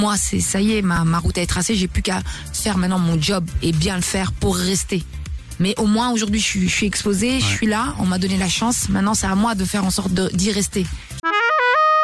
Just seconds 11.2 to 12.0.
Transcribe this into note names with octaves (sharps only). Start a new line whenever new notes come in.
E4
G#4
A#4
D#5
B4
D#5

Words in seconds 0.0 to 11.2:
Moi c'est ça y est, ma, ma route est tracée, j'ai plus qu'à faire maintenant mon job et bien le faire pour rester. Mais au moins aujourd'hui je suis, je suis exposée, je suis là, on m'a donné la chance, maintenant c'est à moi de faire en sorte d'y rester.